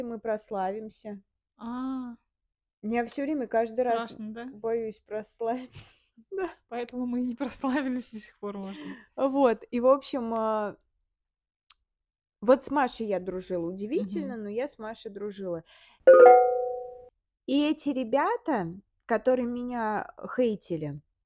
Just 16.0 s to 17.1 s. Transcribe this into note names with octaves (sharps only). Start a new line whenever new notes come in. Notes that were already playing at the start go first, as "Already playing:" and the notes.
C5
A4
B4
F#5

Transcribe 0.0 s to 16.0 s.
мы прославимся. А, Я все время, каждый раз да? боюсь прославиться. Да. Поэтому мы и не прославились до сих пор, можно. Вот, и в общем, а, вот с Машей я дружила. Удивительно, но я с Машей дружила.